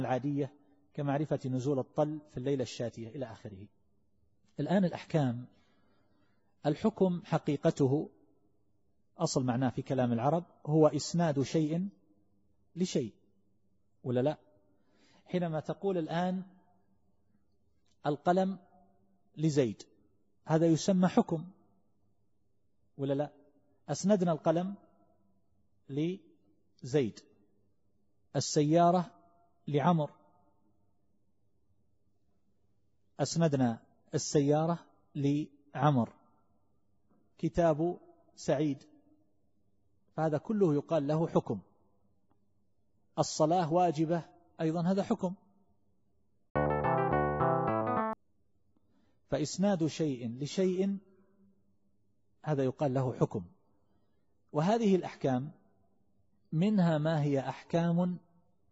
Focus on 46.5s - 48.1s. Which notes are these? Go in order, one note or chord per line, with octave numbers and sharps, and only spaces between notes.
D2 F#4
A4
C3 E3 A4
G4
D2 F#4
C3 E3
A2 E4
B3
A3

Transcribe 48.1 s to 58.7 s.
فإسناد شيء لشيء هذا يقال له حكم. وهذه الأحكام منها ما هي أحكام